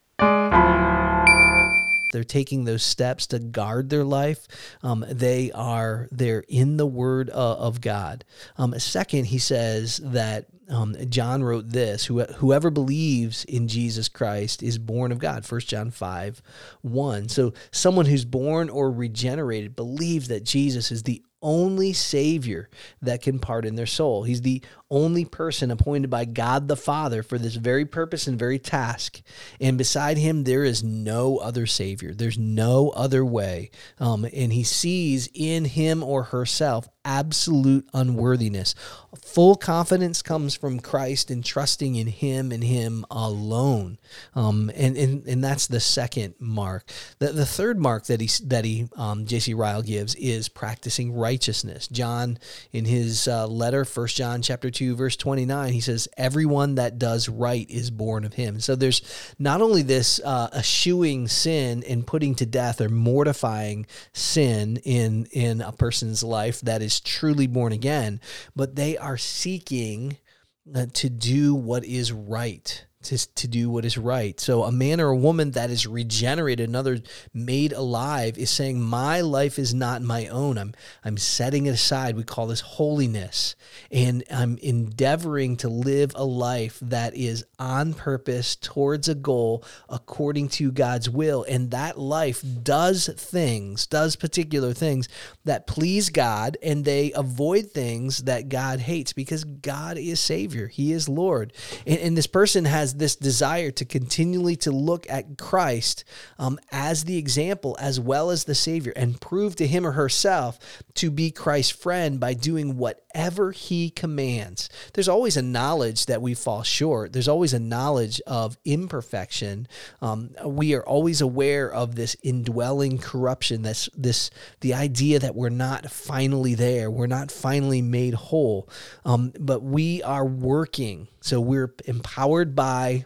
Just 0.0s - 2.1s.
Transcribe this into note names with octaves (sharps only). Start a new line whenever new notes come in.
G#3 D5
D1 F3 B5
D7